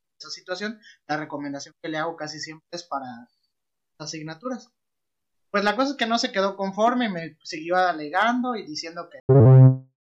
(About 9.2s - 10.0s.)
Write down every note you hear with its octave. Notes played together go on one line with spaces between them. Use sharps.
C3
C#3
A2
C3